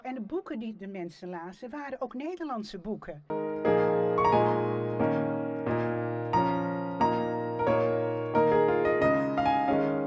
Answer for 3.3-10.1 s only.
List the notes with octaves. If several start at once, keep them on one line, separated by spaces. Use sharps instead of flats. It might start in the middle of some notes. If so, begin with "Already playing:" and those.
Already playing: D#3 G#3 D#4 A#4
A#2 F3 A#3 D#4 G#4
C#6
A#5
A#2 G#3 D#4 G#5
D#3 A#3 C#4
A#2 A#3 D#4
F3 C#4 A#5
A#2 A#3 D#4 A#5
A#4
A#2 A#3 D#4 C#5
D#3 A#3 D#4 A#4
G#4
F4
D#5
C#3 G#3 D#4 D#5
F5
G#5
D#3 G#3 C#4 F5